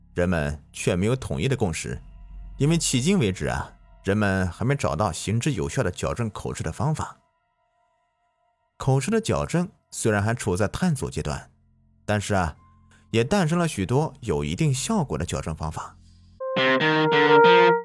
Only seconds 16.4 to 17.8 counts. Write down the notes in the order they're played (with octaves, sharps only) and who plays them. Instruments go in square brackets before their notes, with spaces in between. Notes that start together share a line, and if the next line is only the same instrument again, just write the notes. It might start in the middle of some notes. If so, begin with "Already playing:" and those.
Already playing: [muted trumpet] C5
[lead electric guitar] C3
[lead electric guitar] D#3 [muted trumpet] A#4
[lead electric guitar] D3
[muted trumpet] A#4
[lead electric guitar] F3